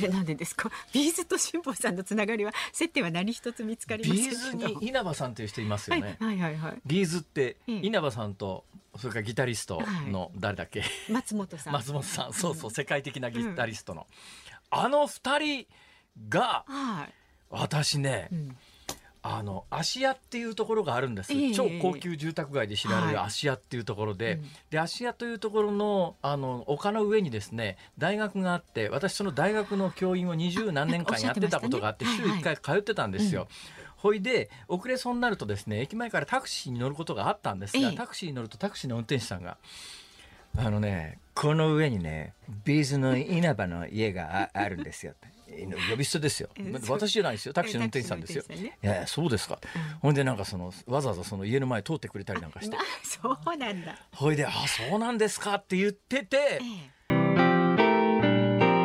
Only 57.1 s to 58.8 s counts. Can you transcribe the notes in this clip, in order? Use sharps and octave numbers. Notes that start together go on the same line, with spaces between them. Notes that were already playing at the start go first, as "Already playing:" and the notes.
Already playing: C3 E3 G3
F3 C4 G4
A3 E4 G4 A#4
A#2 G3 D4
F3 C4 G4 A#4